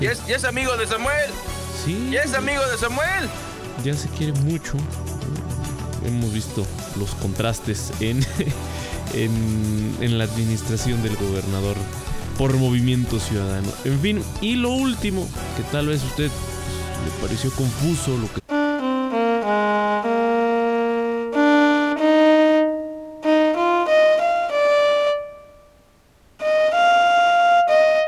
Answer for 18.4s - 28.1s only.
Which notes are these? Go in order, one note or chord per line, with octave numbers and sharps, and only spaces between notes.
D4
C4
A#3
G#3
A#3
D4
D#4
D#4
F4
D#5
F5
D5
D#5
F5
D#5